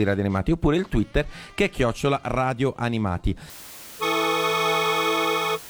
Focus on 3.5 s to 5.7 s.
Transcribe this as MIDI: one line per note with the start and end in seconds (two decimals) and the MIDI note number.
4.01 5.54 52
4.01 5.54 69
4.01 5.54 85
4.01 5.54 87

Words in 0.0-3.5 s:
Radio Animati, oppure il Twitter che è chiocciola Radio Animati.